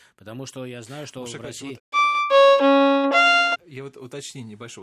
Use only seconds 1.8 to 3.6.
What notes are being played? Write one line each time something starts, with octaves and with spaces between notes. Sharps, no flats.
D6
C#5
C#4
F5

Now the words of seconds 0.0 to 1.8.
Потому что я знаю, что Маша, в России...